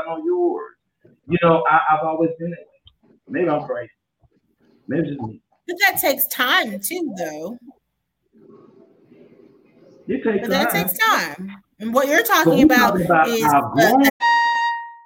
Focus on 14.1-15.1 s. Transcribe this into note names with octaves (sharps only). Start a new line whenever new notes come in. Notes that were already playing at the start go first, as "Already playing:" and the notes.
A#5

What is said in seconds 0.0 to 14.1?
know yours. You know, I, have always been that way. Maybe I'm crazy. Maybe just me. But that takes time too, though. It takes but that takes time. And what you're talking about, about, is a,